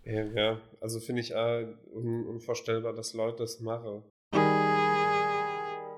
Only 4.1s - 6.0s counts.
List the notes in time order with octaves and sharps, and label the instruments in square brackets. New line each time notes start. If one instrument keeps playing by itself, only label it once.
[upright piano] D#3 G3 [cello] G#4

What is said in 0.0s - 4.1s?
Ja, ja. also finde ich äh, un unvorstellbar, dass Leute das machen.